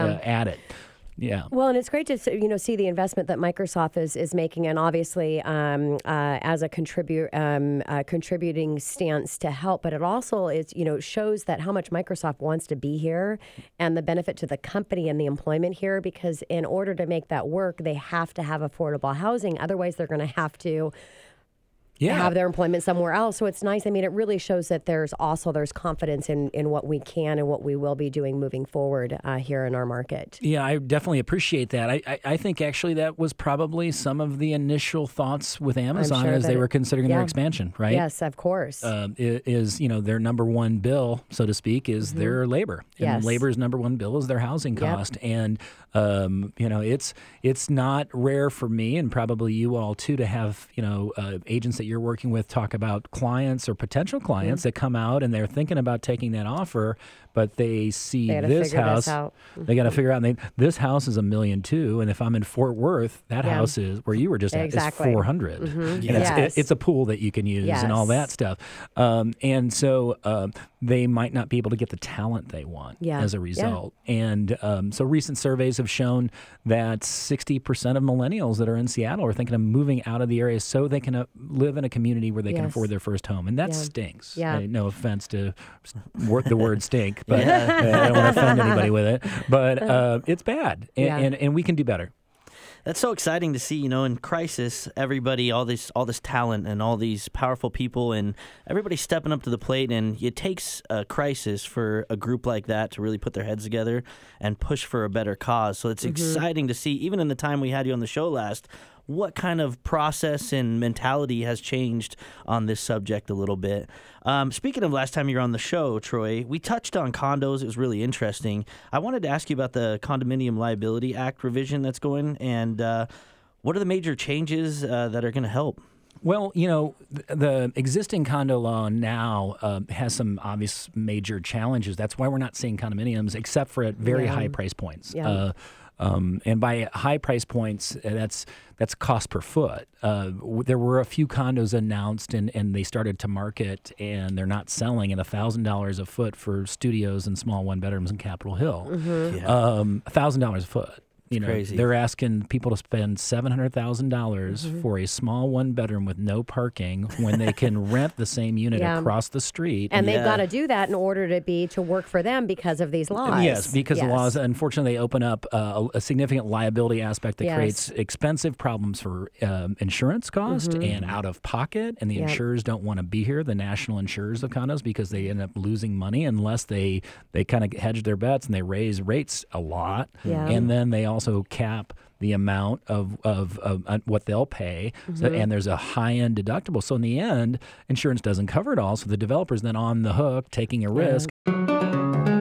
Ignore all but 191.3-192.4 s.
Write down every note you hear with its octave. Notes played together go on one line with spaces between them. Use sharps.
F#3
D4
F#3
C#3
D2
G#3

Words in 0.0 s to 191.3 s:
uh, at it. Yeah. Well, and it's great to you know see the investment that Microsoft is is making, and obviously um, uh, as a contribute um, uh, contributing stance to help. But it also is you know shows that how much Microsoft wants to be here, and the benefit to the company and the employment here. Because in order to make that work, they have to have affordable housing. Otherwise, they're going to have to Yeah. have their employment somewhere else. So it's nice. I mean, it really shows that there's also there's confidence in in what we can and what we will be doing moving forward uh, here in our market. Yeah, I definitely appreciate that. I, I, I think actually that was probably some of the initial thoughts with Amazon sure as they were considering their expansion, right? Yes, of course. i- is you know their number one bill, so to speak, is their labor. And Mm-hmm. Yes. labor's number one bill is their housing cost, and um, you know it's it's not rare for me and probably you all too to have you know uh, agents that you're working with talk about clients or potential clients Mm-hmm. that come out and they're thinking about taking that offer, but they see They this house. this. They got to figure out. They, this house is a million two, and if I'm in Fort Worth, that Yeah. house is where you were just at Exactly. is four hundred. And it's, Yes. it- it's a pool that you can use and all that stuff. Um, and so um, they might not be able to get the talent they want Yeah. as a Yeah. result. And um, so recent surveys have shown that 60% of millennials that are in Seattle are thinking of moving out of the area so they can uh, live in a community where they can afford their first home. And that Yeah. stinks. Yeah. Uh, no offense to s- wor- the word stink, but uh, I don't want to offend anybody with it. But uh, it's bad. And, Yeah. and, and we can do better. That's so exciting to see, you know, in crisis, everybody, all this, all this talent, and all these powerful people, and everybody stepping up to the plate. And it takes a crisis for a group like that to really put their heads together and push for a better cause. So it's exciting to see, even in the time we had you on the show last, what kind of process and mentality has changed on this subject a little bit. Um, speaking of last time you were on the show, Troy, we touched on condos. It was really interesting. I wanted to ask you about the Condominium Liability Act revision that's going, and uh, what are the major changes uh, that are going to help? Well, you know, the existing condo law now um, has some obvious major challenges. That's why we're not seeing condominiums, except for at very Yeah. high price points. Yeah. Uh, um, and by high price points, uh, that's that's cost per foot. Uh, w- there were a few condos announced, and, and they started to market, and they're not selling at thousand dollars a foot for studios and small one bedrooms in Capitol Hill. Mm-hmm. Yeah. Um, thousand dollars a foot. You know, crazy. they're asking people to spend seven hundred thousand dollars Mm-hmm. for a small one bedroom with no parking when they can rent the same unit Yeah. across the street. And they've Yeah. got to do that in order to be to work for them because of these laws. Yes, because the Yes. laws, unfortunately, they open up uh, a, a significant liability aspect that Yes. creates expensive problems for um, insurance cost and out of pocket. And the Mm-hmm. Yep. insurers don't want to be here, the national insurers of condos, because they end up losing money unless they, they kind of hedge their bets and they raise rates a lot. Yeah. And then they also cap the amount of, of, of uh, what they'll pay. Mm-hmm. and there's a high end deductible. So in the end, insurance doesn't cover it all. So the developer's then on the hook taking a risk.